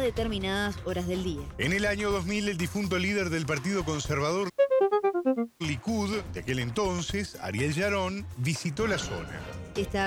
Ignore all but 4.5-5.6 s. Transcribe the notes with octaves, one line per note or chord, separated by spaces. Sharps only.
C#5
C5
G4
G#4
G4
F4
C4
A#3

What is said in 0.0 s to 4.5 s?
determinadas horas del día. En el año 2000, el difunto líder del Partido Conservador